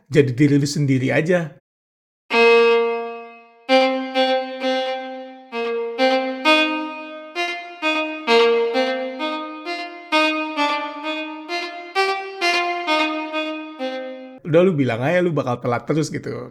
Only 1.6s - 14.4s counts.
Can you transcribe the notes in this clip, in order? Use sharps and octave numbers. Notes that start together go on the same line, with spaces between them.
A#3
C4
C4
C4
A#3
C4
D#4
F4
D#4
A#3
C4
D#4
F4
D#4
D4
D#4
F4
G4
F4
D#4
D#4
C4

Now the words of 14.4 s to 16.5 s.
Udah lu bilang aja lu bakal telat terus gitu.